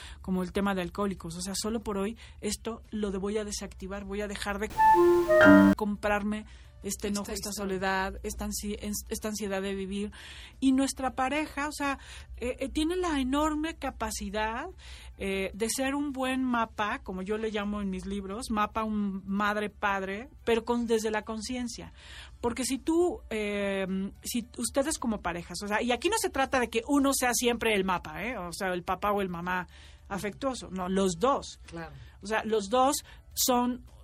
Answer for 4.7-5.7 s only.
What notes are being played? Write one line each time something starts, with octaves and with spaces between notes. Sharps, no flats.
A5
F4
D#5
G2 F6 G6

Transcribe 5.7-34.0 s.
comprarme este enojo, esta, soledad, esta, esta, ansiedad de vivir. Y nuestra pareja, o sea, eh, eh, tiene la enorme capacidad eh, de ser un buen mapa, como yo le llamo en mis libros, mapa un madre-padre, pero con, desde la conciencia. Porque si tú, si ustedes como parejas, o sea, y aquí no se trata de que uno sea siempre el mapa, ¿eh? o sea, el papá o el mamá afectuoso, no, los dos. Claro. O sea, los dos son